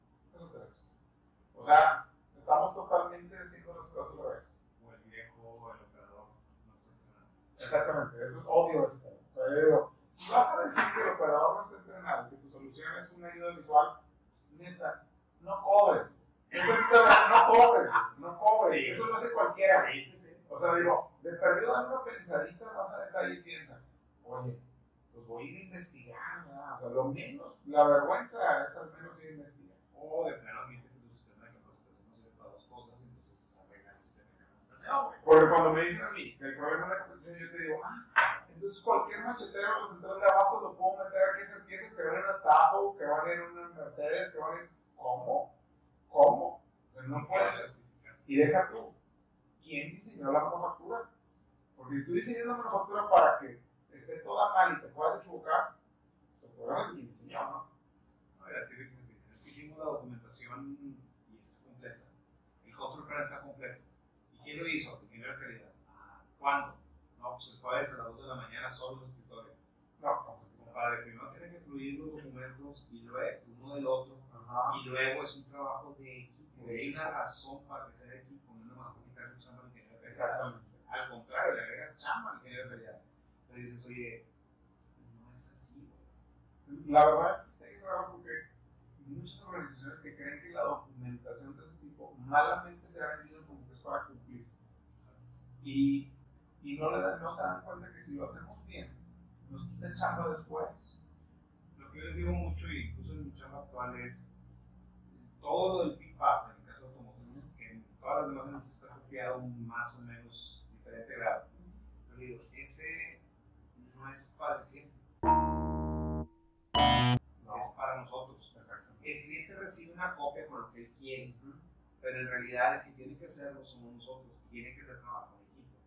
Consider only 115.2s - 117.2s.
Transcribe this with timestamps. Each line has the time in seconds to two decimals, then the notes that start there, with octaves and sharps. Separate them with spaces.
115.23 D#2 E4 A#5
116.75 D2 B2 F5 F#5 B5